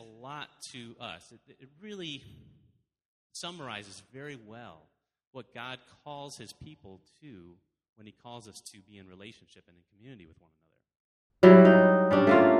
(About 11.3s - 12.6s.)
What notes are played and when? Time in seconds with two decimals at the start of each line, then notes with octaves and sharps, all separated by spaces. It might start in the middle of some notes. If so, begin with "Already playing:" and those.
11.43 F#3 G3 E4
11.65 D#4
12.11 G3 C#4 D4
12.27 A3 A#3 F4